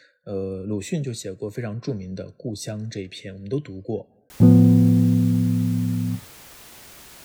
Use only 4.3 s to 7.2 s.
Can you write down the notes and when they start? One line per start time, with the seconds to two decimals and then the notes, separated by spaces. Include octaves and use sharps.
4.40 A2 F3 B3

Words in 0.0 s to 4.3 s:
呃，鲁迅就写过非常著名的《故乡》这一篇，我们都读过